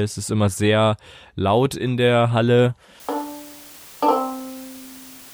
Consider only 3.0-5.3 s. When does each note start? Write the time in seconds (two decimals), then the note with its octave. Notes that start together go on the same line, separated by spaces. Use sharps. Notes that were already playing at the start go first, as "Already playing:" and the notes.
3.09 D4
4.02 D4
4.08 C4